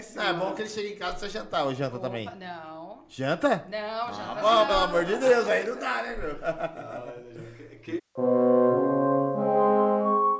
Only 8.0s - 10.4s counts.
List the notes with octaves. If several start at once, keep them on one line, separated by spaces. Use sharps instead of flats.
B2 C5
C#3
G#3 C4
C#6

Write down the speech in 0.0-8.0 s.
em cima. Não, é bom que ele chega em casa e jantar. Ou janta Opa, também? Não. Janta? Não, Ah, já bom, pelo amor de Deus, aí não dá, né, meu? Ah, Quem